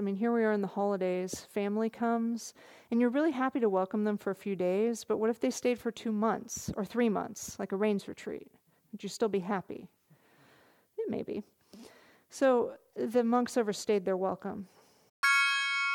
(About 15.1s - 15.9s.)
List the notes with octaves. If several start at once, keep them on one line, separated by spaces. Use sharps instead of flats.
C#6 F6 G#6 C#7